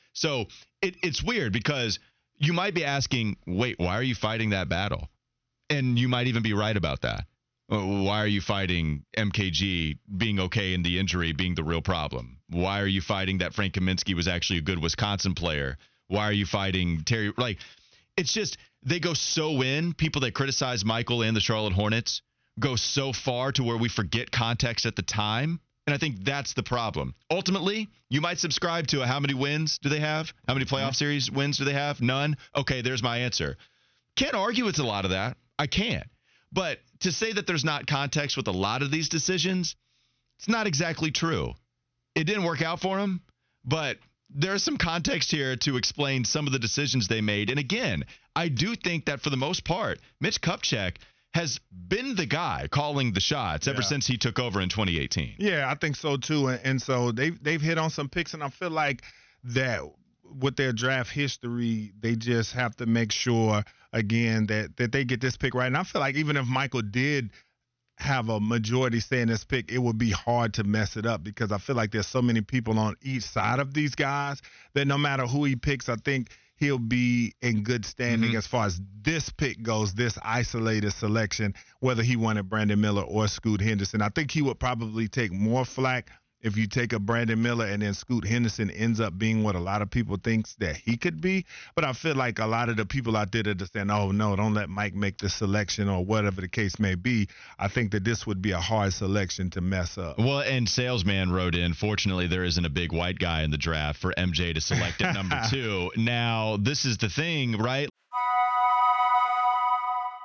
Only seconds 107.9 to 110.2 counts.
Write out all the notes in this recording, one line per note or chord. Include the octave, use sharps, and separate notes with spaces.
F#5 B5 D#6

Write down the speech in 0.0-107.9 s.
So it, it's weird because you might be asking, wait, why are you fighting that battle? And you might even be right about that. Uh, why are you fighting MKG being okay and the injury being the real problem? Why are you fighting that Frank Kaminsky was actually a good Wisconsin player? Why are you fighting Terry? Like, it's just they go so in. People that criticize Michael and the Charlotte Hornets go so far to where we forget context at the time. And I think that's the problem. Ultimately, you might subscribe to a how many wins do they have? How many playoff series wins do they have? None. Okay, there's my answer. Can't argue with a lot of that. I can't. But to say that there's not context with a lot of these decisions, It's not exactly true. It didn't work out for him, but there's some context here to explain some of the decisions they made. And again, I do think that for the most part, Mitch Kupchak has been the guy calling the shots ever Yeah. since he took over in 2018. Yeah, I think so too. And, and so they've they've hit on some picks, and I feel like that with their draft history, they just have to make sure again that that they get this pick right. And I feel like even if Michael did have a majority say in this pick, it would be hard to mess it up because I feel like there's so many people on each side of these guys that no matter who he picks, I think he'll be in good standing mm-hmm. as far as this pick goes, this isolated selection, whether he wanted Brandon Miller or Scoot Henderson. I think he would probably take more flack if you take a Brandon Miller and then Scoot Henderson ends up being what a lot of people thinks that he could be. But I feel like a lot of the people out there that are saying, "Oh no, don't let Mike make the selection" or whatever the case may be, I think that this would be a hard selection to mess up. Well, and Salesman wrote in, fortunately, there isn't a big white guy in the draft for MJ to select at number two. Now, this is the thing, right?